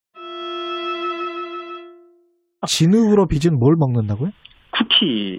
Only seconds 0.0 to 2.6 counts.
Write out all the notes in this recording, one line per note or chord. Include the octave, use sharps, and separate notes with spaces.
F4 E5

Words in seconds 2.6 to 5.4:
진흙으로 빚은 뭘 먹는다고요? 쿠키.